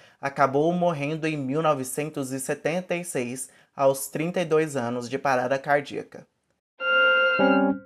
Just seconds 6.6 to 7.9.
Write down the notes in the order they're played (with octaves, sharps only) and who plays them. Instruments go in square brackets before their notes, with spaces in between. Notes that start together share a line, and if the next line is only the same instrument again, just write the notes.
[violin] C5 F6
[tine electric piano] G3 C4 C#4